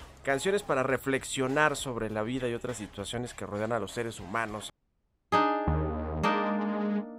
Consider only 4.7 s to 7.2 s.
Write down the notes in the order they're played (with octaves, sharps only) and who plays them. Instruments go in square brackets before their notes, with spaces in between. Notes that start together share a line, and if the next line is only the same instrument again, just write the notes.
[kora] D4 D#4 G#4
[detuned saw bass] D#2
[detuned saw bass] G#3 [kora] A#3 D4 D#4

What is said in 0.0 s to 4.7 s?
canciones para reflexionar sobre la vida y otras situaciones que rodean a los seres humanos